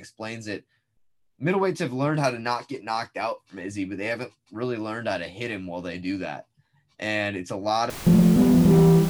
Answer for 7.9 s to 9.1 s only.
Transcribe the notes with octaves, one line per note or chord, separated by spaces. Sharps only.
F3 A3
G3 B3
F3
E3 G3